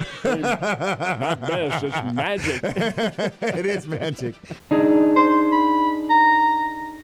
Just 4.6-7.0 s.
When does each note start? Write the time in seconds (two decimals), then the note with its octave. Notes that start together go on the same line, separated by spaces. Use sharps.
4.71 D4 D#4 G#4
5.16 C5
5.52 B5
6.10 A#5